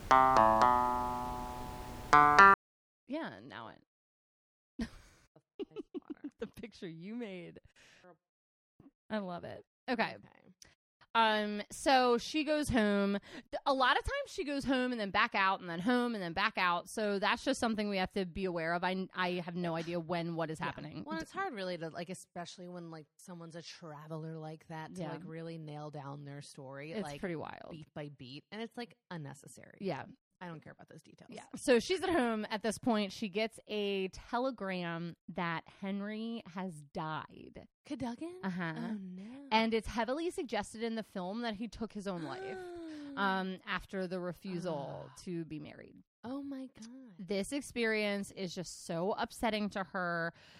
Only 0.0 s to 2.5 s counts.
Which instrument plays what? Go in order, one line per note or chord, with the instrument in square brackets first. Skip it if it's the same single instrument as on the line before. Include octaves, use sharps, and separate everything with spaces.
[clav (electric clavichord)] C3
A2
B2
D3
G3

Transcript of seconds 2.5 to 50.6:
yeah. Now it. fly swatter. the picture you made. I love it. Okay. Okay. Um. So she goes home. A lot of times she goes home and then back out and then home and then back out. So that's just something we have to be aware of. I I have no idea when what is Yeah. happening. Well, it's hard really to like, especially when like someone's a traveler like that to Yeah. like really nail down their story, it's like pretty wild. beat by beat, and it's like unnecessary. Yeah. I don't care about those details. Yeah. So she's at home at this point. She gets a telegram that Henry has died. Cadogan. Uh huh. Oh no. And it's heavily suggested in the film that he took his own life um, after the refusal Ah. to be married. oh my god. This experience is just so upsetting to her.